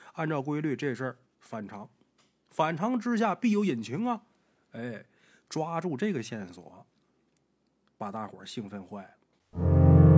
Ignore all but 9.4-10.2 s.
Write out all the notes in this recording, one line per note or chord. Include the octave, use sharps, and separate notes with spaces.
F2 C3 D#3